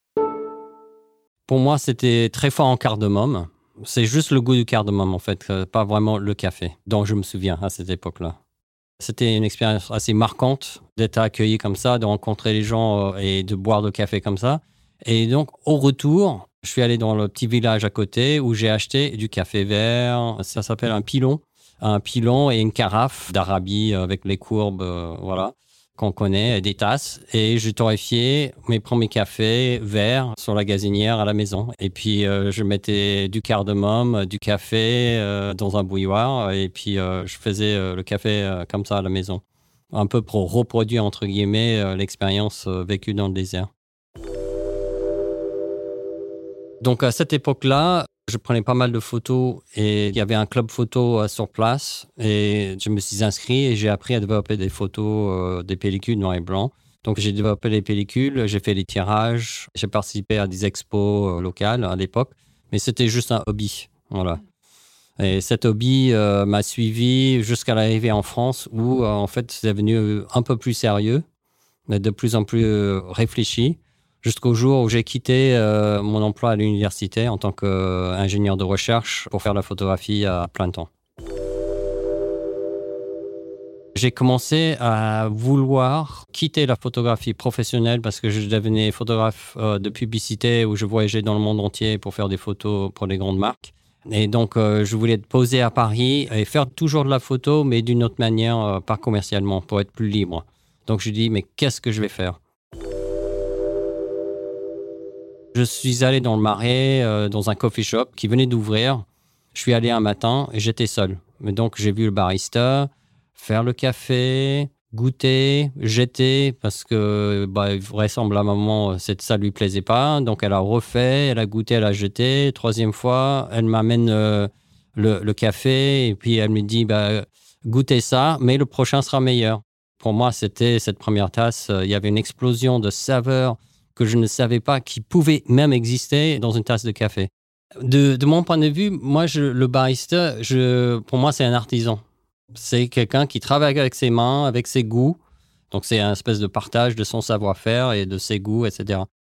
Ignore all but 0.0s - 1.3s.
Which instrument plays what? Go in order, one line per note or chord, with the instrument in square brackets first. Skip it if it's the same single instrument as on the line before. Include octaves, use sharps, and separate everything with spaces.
[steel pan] A4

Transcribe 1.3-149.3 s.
Pour moi, c'était très fort en cardamome. C'est juste le goût du cardamome, en fait, euh, pas vraiment le café, dont je me souviens à cette époque-là. C'était une expérience assez marquante d'être accueilli comme ça, de rencontrer les gens et de boire le café comme ça. Et donc, au retour, je suis allé dans le petit village à côté où j'ai acheté du café vert. Ça s'appelle un pilon. Un pilon et une carafe d'Arabie avec les courbes, euh, voilà, qu'on connaît, des tasses. Et j'ai torréfié mes premiers cafés verts sur la gazinière à la maison. Et puis, euh, je mettais du cardamome, du café euh, dans un bouilloire. Et puis, je faisais le café comme ça à la maison. Un peu pour reproduire, entre guillemets, l'expérience vécue dans le désert. Donc à cette époque-là, je prenais pas mal de photos et il y avait un club photo euh, sur place et je me suis inscrit et j'ai appris à développer des photos, euh, des pellicules noir et blanc. Donc j'ai développé les pellicules, j'ai fait les tirages, j'ai participé à des expos euh, locales à l'époque, mais c'était juste un hobby. Voilà. Et cet hobby m'a suivi jusqu'à l'arrivée en France où en fait c'est devenu un peu plus sérieux, de plus en plus réfléchi jusqu'au jour où j'ai quitté euh, mon emploi à l'université en tant qu'ingénieur de recherche pour faire la photographie à plein temps. J'ai commencé à vouloir quitter la photographie professionnelle parce que je devenais photographe euh, de publicité où je voyageais dans le monde entier pour faire des photos pour les grandes marques. Et donc, euh, je voulais posé à Paris et faire toujours de la photo, mais d'une autre manière, pas commercialement, pour être plus libre. Donc, je dis, mais qu'est-ce que je vais faire? Je suis allé dans le marais, euh, dans un coffee shop qui venait d'ouvrir. Je suis allé un matin et j'étais seul. Mais donc, j'ai vu le barista faire le café, goûter, jeter, parce que bah, vraisemblablement, ça lui plaisait pas. Donc, elle a refait, elle a goûté, elle a jeté. Troisième fois, elle m'amène euh, le, café et puis elle me dit bah, goûtez ça, mais le prochain sera meilleur. Pour moi, c'était cette première tasse. Euh, il y avait une explosion de saveurs que je ne savais pas qui pouvait même exister dans une tasse de café. De, mon point de vue, moi, le barista, pour moi, c'est un artisan. C'est quelqu'un qui travaille avec ses mains, avec ses goûts. Donc, c'est un espèce de partage de son savoir-faire et de ses goûts, etc.